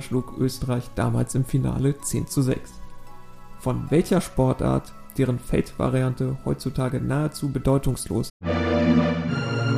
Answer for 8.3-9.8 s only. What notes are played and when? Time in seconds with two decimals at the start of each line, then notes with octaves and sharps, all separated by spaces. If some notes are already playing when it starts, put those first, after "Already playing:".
8.40 F2 E3 A#3 B3 D5
9.25 A#2 C#3 F6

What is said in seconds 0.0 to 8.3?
schlug Österreich damals im Finale 10 zu 6. Von welcher Sportart deren Feldvariante heutzutage nahezu bedeutungslos